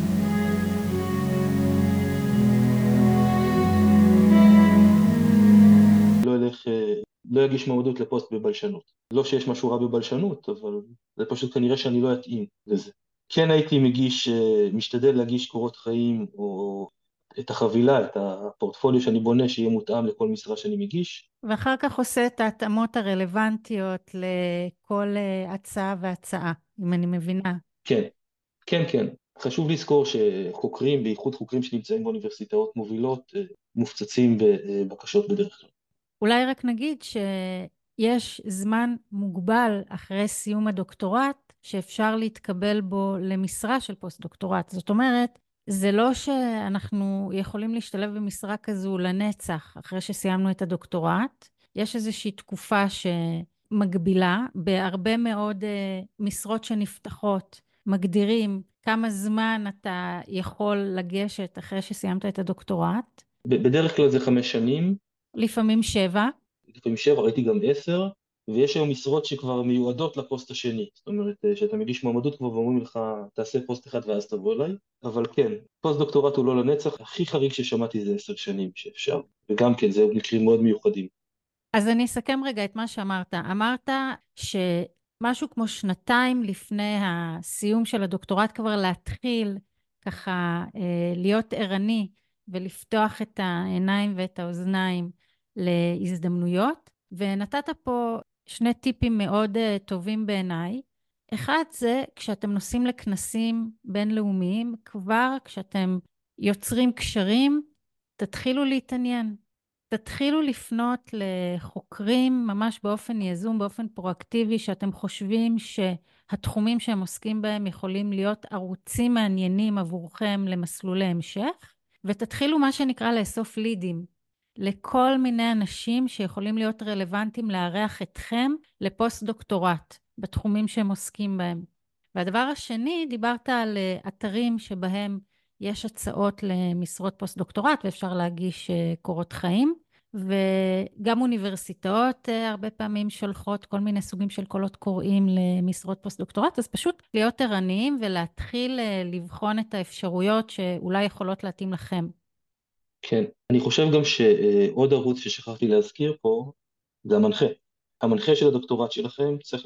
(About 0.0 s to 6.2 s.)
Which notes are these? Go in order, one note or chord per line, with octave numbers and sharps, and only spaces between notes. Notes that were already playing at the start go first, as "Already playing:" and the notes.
Already playing: F#2 E3 G#3
G#4
F#2 C#3 G#3 F#4
G#4
E2 B2 G#3
F#4
F#2 E3 G#3
E4
G#3
G#2 E3 G#3 A#3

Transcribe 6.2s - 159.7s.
לא אלך, לא אגיש מועמדות לפוסט בבלשנות. לא שיש משהו רע בבלשנות, אבל זה פשוט כנראה שאני לא אתאים לזה. כן הייתי מגיש, אה, משתדל להגיש קורות חיים או את החבילה, את הפורטפוליו שאני בונה, שיהיה מותאם לכל משרה שאני מגיש. ואחר כך עושה את ההתאמות הרלוונטיות לכל אה, הצעה והצעה, אם אני מבינה. כן, כן, כן. חשוב לזכור שחוקרים, בייחוד חוקרים שנמצאים באוניברסיטאות מובילות, מופצצים בבקשות בדרך כלל. אולי רק נגיד שיש זמן מוגבל אחרי סיום הדוקטורט שאפשר להתקבל בו למשרה של פוסט-דוקטורט. זאת אומרת, זה לא שאנחנו יכולים להשתלב במשרה כזו לנצח אחרי שסיימנו את הדוקטורט. יש איזושהי תקופה שמגבילה בהרבה מאוד uh, משרות שנפתחות, מגדירים כמה זמן אתה יכול לגשת אחרי שסיימת את הדוקטורט. בדרך כלל זה חמש שנים. לפעמים שבע. לפעמים שבע, ראיתי גם עשר. ויש היום משרות שכבר מיועדות לפוסט השני, זאת אומרת אה, שאתה מגיש מועמדות כבר ואומרים לך תעשה פוסט אחד ואז תבוא אליי, אבל כן, פוסט דוקטורט הוא לא לנצח, הכי חריג ששמעתי זה עשר שנים שאפשר, וגם כן זה מקרים מאוד מיוחדים. אז אני אסכם רגע את מה שאמרת. אמרת שמשהו כמו שנתיים לפני הסיום של הדוקטורט כבר להתחיל ככה אה, להיות ערני ולפתוח את העיניים ואת האוזניים להזדמנויות, ונתת פה שני טיפים מאוד uh, טובים בעיניי. אחד זה כשאתם נוסעים לכנסים בינלאומיים, כבר כשאתם יוצרים קשרים, תתחילו להתעניין. תתחילו לפנות לחוקרים ממש באופן יזום, באופן פרואקטיבי, שאתם חושבים שהתחומים שהם עוסקים בהם יכולים להיות ערוצים מעניינים עבורכם למסלולי המשך, ותתחילו מה שנקרא לאסוף לידים. לכל מיני אנשים שיכולים להיות רלוונטיים לארח אתכם לפוסט-דוקטורט בתחומים שהם עוסקים בהם. והדבר השני, דיברת על אה, אתרים שבהם יש הצעות למשרות פוסט-דוקטורט ואפשר להגיש אה, קורות חיים. וגם אוניברסיטאות אה, הרבה פעמים שולחות כל מיני סוגים של קולות קוראים למשרות פוסט-דוקטורט, אז פשוט להיות ערניים ולהתחיל לבחון את האפשרויות שאולי יכולות להתאים לכם. כן, אני חושב גם שעוד ערוץ ששכחתי להזכיר פה, זה המנחה. המנחה של הדוקטורט שלכם צריך